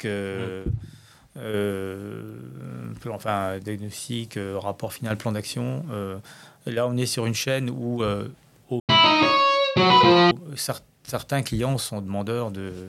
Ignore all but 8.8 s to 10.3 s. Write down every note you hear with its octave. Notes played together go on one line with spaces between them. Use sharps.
E4
D#4
C#5
F#3
B4
F3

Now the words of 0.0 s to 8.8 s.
Mmh. Euh, enfin diagnostic, euh, rapport final, plan d'action. Euh, là, on est sur une chaîne où